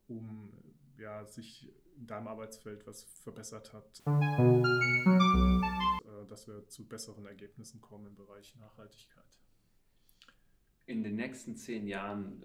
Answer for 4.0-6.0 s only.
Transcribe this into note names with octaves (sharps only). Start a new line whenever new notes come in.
D3
G#5
B2
F6
C#7
F#3
D6
B1
A5
C6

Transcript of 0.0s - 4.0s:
um ja, sich in deinem Arbeitsfeld was verbessert hat,